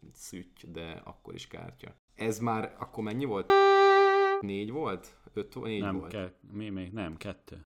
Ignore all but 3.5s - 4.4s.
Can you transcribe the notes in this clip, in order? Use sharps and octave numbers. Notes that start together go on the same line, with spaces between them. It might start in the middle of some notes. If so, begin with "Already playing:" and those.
Already playing: G4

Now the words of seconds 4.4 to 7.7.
Négy volt? Öt, négy nem, volt? Ke- mi még nem, kettő.